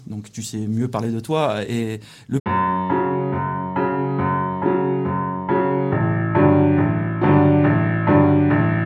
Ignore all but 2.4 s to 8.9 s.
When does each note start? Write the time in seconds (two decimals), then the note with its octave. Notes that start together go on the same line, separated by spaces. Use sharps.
2.46 F#2
2.90 C#3 F#3
3.32 F#2
3.76 C#3 F#3
4.18 F#2
4.62 C#3 F#3
5.05 F#2
5.49 C#3 F#3
5.92 A1
6.35 G2 D3 F#3
6.78 A1
7.21 G2 D3 F#3
7.64 A1
8.07 G2 D3 F#3
8.50 A1